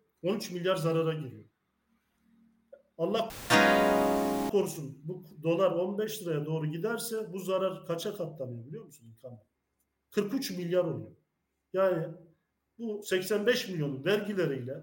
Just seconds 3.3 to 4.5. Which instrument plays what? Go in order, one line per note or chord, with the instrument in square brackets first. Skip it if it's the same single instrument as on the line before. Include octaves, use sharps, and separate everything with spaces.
[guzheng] F#3 G#3 B3 C#4 D#4 F4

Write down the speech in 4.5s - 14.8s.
korusun bu dolar 15 liraya doğru giderse bu zarar kaça katlanıyor biliyor musun İlkan? 43 milyar oluyor. Yani bu 85 milyon vergileriyle